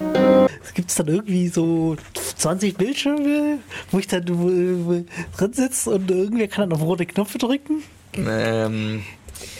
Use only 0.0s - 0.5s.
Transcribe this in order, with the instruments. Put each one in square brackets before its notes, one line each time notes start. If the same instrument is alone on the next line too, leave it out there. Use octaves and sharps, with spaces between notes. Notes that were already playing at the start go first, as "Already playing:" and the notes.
Already playing: [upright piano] F#3 D#4
[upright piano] G2 [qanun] C4